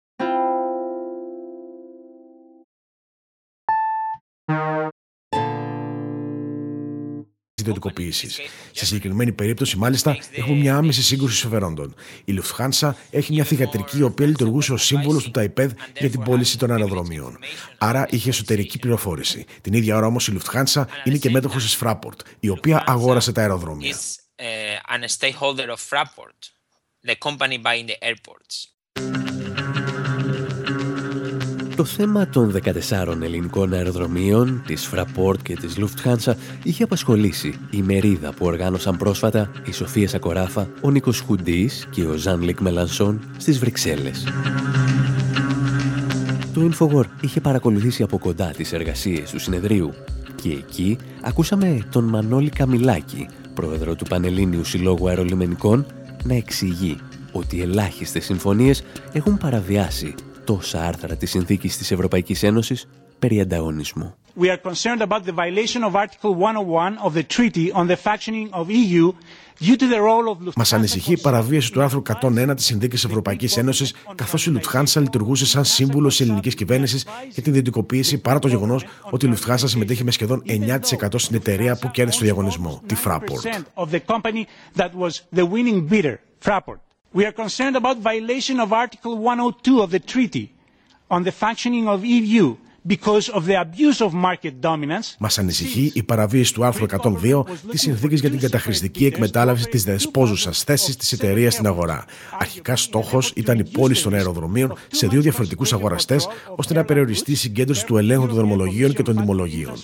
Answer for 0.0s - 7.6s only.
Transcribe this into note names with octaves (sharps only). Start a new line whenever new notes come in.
C4 E4 F4
A5
D#3
A#2 D3 B3 A5